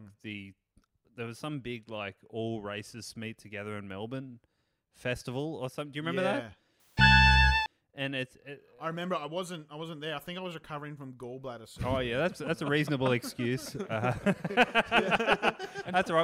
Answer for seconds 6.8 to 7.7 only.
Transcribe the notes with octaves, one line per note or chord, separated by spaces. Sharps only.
C2 A5 F#6 G#6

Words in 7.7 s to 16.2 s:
And it's it, I remember I wasn't. I wasn't there. I think I was recovering from gallbladder. oh yeah, that's that's a reasonable excuse. Uh, that's all right.